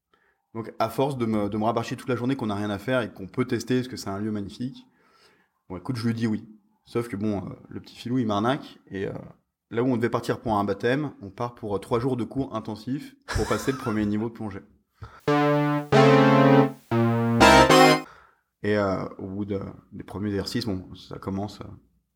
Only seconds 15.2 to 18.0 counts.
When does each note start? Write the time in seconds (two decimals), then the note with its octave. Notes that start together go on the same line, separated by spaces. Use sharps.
15.28 D3
15.92 C#3 A3 C4
16.91 A#2
17.40 C#2 C4 D#4 E4 A#4 A5
17.69 D#3 C4 F#4 C6 D#7